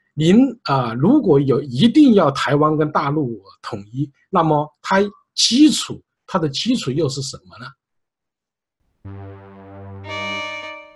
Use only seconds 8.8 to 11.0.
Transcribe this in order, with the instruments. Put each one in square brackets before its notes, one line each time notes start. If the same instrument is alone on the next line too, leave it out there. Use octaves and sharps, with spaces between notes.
[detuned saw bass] G2
[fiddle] D#4 D5